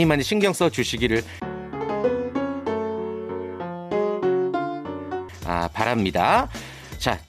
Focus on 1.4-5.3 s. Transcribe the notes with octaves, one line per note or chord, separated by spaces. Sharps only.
D2 F#3 F#4
C#3 G#4
A4
G#3 G#4
F2 B3 B4
F2 C#4 C#5
F#2 A3 A4
F#3
F#2
F3
F#3 G#3 G#4
C#3 F#3 F#4
D3 F4
F#2 D4
F#4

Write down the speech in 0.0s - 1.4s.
많이 신경 써 주시기를